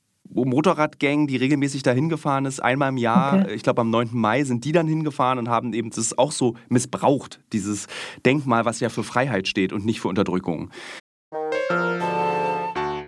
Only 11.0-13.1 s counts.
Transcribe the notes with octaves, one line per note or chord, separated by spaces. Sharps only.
D#3
C5 C#5
E2 F3 A#4 E6 F6
G#2 B2 D3 A5
D2 F#4 A5